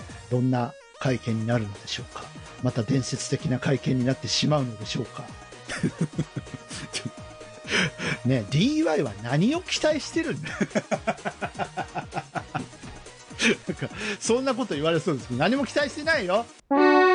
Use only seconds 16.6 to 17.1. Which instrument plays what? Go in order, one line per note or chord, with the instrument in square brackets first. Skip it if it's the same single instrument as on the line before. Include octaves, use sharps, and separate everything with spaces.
[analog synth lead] C#4
[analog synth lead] D4 [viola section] F#4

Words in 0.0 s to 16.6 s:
どんな会見になるのでしょうか。また伝説的な会見になってしまうのでしょうか。ね、DY は何を期待してるんだ？なんか、そんなこと言われそうですけど、何も期待してないよ。